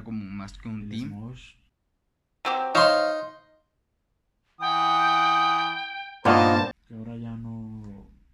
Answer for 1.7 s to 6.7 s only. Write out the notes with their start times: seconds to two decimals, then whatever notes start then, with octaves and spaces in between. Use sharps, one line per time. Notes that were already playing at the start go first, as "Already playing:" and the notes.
2.45 F#3 C4 G4
2.75 D#4 C5 C#5 F5 C6
4.61 E3 F#5 G5 D#6
6.25 G2 A#2 B3 D#4 F4 A#4 C5 A5